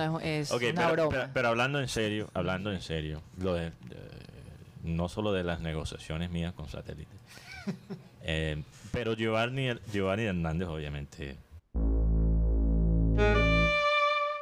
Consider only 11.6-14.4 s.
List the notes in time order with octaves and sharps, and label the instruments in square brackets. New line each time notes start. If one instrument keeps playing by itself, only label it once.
[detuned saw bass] A1
[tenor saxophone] G#3
D5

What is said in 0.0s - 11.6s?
No, no, es Ok, una pero, broma. pero- pero hablando en serio, hablando en serio, lo de, eh, no solo de las negociaciones mías con satélite, eh, pero Giovanni, Giovanni Hernández, obviamente,